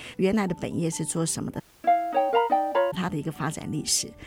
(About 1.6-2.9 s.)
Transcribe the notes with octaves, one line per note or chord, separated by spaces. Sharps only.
E4 F5
D#4 C#5 G5
A#4 F5 A#5 B5
D#4 D5 G5
F4 C#5 A#5 B5